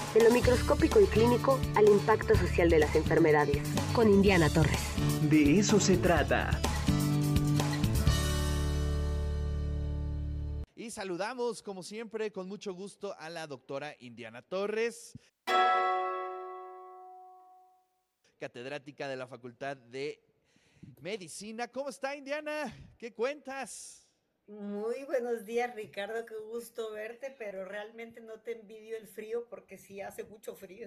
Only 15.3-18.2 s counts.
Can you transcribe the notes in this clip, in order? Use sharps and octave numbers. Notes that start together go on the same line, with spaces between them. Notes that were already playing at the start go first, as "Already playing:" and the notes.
E4 F#4 C#5 E5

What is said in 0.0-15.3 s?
De lo microscópico y clínico al impacto social de las enfermedades. Con Indiana Torres. De eso se trata. Y saludamos, como siempre, con mucho gusto a la doctora Indiana Torres,